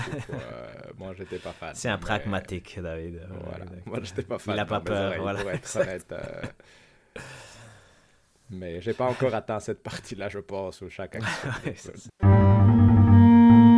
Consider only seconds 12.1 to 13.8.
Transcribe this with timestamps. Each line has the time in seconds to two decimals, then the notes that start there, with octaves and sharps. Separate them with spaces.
12.23 G2 G3
12.32 A2
12.41 G2
12.50 A2
12.59 G2
12.65 A2 A#3
12.79 G2
12.88 A2
12.97 G2
13.07 G2 A#3
13.50 A2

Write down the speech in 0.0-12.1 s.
euh, moi j'étais pas fan. C'est un mais- pragmatique, David. Voilà, David. moi j'étais pas fan. Il a pas peur, voilà. Pour être honnête. Mais j'ai pas encore atteint cette partie-là, je pense, où chaque action